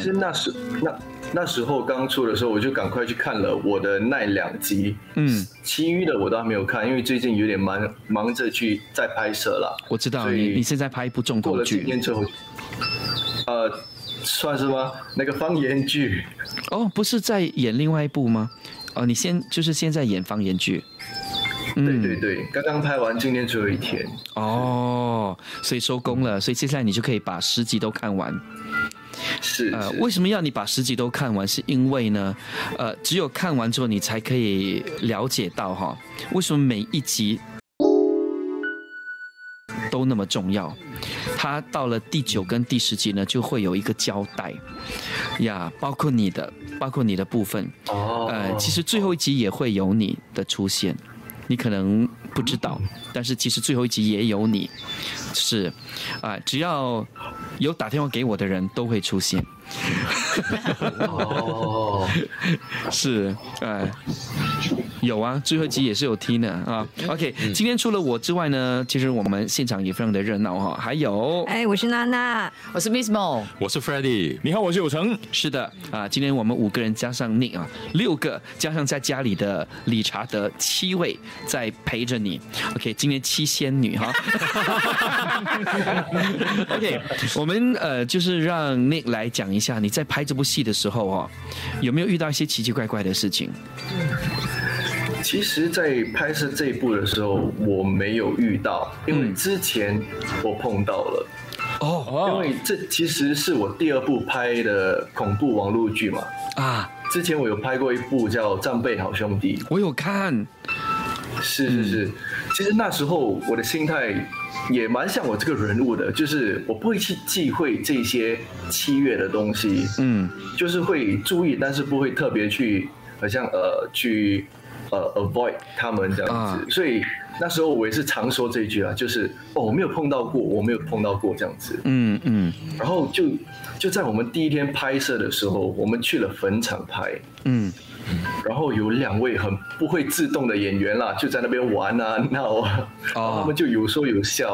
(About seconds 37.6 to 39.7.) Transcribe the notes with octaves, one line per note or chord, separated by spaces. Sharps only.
D4 E4 F#4 G#4
F#6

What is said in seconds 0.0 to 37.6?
其实那时那那时候刚出的时候，我就赶快去看了我的那两集。嗯，其余的我倒还没有看，因为最近有点忙忙着去在拍摄了。我知道你你现在拍一部重头剧。过了年之后，呃。算是吗？那个方言剧哦，不是在演另外一部吗？哦，你先就是现在演方言剧，对对对，刚刚拍完，今天最后一天哦，所以收工了，所以接下来你就可以把十集都看完。是呃，为什么要你把十集都看完？是因为呢，呃，只有看完之后，你才可以了解到哈，为什么每一集